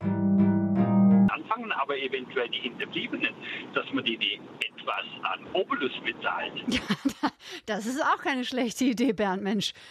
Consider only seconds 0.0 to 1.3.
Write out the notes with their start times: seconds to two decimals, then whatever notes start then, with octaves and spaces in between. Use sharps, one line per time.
0.01 G#2 E3 G3
0.38 G#2 E3 G3
0.75 A#2 G3 C4 D#4
1.11 A#2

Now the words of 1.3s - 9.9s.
anfangen, aber eventuell die Hinterbliebenen, dass man die, etwas an Obolus bezahlt. Ja, das ist auch keine schlechte Idee, Bernd Mensch.